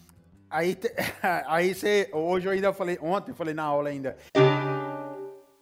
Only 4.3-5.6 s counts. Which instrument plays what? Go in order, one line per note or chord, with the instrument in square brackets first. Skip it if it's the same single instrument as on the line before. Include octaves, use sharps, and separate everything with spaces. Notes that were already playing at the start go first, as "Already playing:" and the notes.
[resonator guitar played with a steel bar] C#3 D4 G4 D#5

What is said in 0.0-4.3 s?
Aí, aí você, hoje eu ainda falei, ontem eu falei na aula ainda,